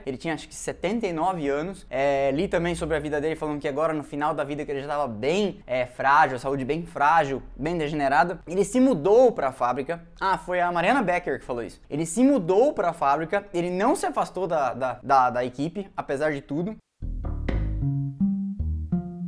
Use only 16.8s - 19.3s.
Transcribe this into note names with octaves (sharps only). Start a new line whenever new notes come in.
E1
D1
G#1
C#3
G3
D#2
F3